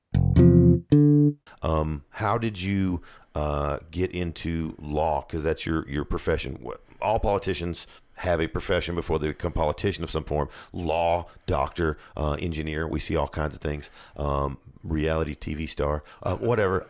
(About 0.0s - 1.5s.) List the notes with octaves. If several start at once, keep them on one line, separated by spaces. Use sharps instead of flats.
F1
E2 C3 F3
D3